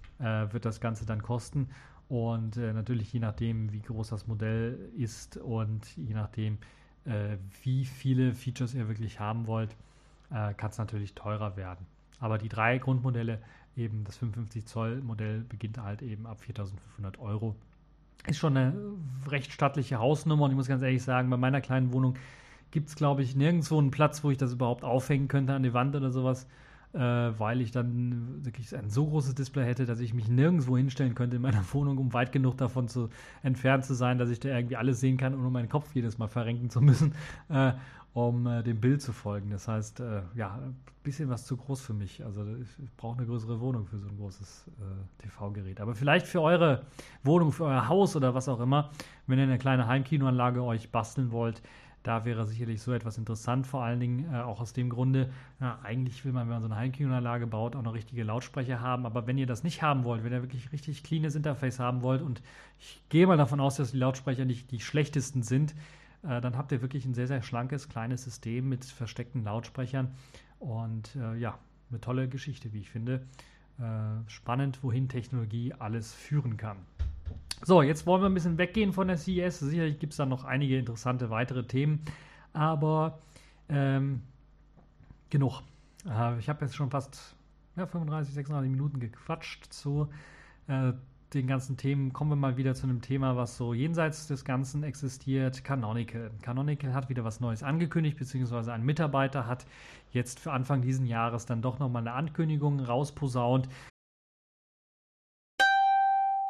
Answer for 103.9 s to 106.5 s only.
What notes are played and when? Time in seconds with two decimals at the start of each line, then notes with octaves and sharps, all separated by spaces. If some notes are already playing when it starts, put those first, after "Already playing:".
105.60 G5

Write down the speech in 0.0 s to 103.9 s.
äh, wird das Ganze dann kosten. Und äh, natürlich je nachdem, wie groß das Modell ist und je nachdem, äh, wie viele Features ihr wirklich haben wollt, äh, kann es natürlich teurer werden. Aber die drei Grundmodelle, eben das 55 Zoll Modell, beginnt halt eben ab 4500 Euro. Ist schon eine recht stattliche Hausnummer und ich muss ganz ehrlich sagen, bei meiner kleinen Wohnung gibt es, glaube ich, nirgendwo einen Platz, wo ich das überhaupt aufhängen könnte an die Wand oder sowas äh, weil ich dann wirklich ein so großes Display hätte, dass ich mich nirgendwo hinstellen könnte in meiner Wohnung, um weit genug davon zu entfernt zu sein, dass ich da irgendwie alles sehen kann, ohne meinen Kopf jedes Mal verrenken zu müssen, äh, um äh, dem Bild zu folgen. Das heißt, äh, ja, ein bisschen was zu groß für mich. Also ich brauche eine größere Wohnung für so ein großes äh, TV-Gerät. Aber vielleicht für eure Wohnung, für euer Haus oder was auch immer, wenn ihr eine kleine Heimkinoanlage euch basteln wollt, da wäre sicherlich so etwas interessant, vor allen Dingen äh, auch aus dem Grunde, ja, eigentlich will man, wenn man so eine Heimkinoanlage baut, auch noch richtige Lautsprecher haben. Aber wenn ihr das nicht haben wollt, wenn ihr wirklich richtig cleanes Interface haben wollt und ich gehe mal davon aus, dass die Lautsprecher nicht die schlechtesten sind, äh, dann habt ihr wirklich ein sehr, sehr schlankes, kleines System mit versteckten Lautsprechern und äh, ja, eine tolle Geschichte, wie ich finde. Äh, spannend, wohin Technologie alles führen kann. So, jetzt wollen wir ein bisschen weggehen von der CES. Sicherlich gibt es da noch einige interessante weitere Themen, aber ähm, genug. Äh, ich habe jetzt schon fast ja, 35, 36 Minuten gequatscht zu äh, den ganzen Themen. Kommen wir mal wieder zu einem Thema, was so jenseits des Ganzen existiert. Canonical. Canonical hat wieder was Neues angekündigt, beziehungsweise ein Mitarbeiter hat jetzt für Anfang diesen Jahres dann doch nochmal eine Ankündigung rausposaunt.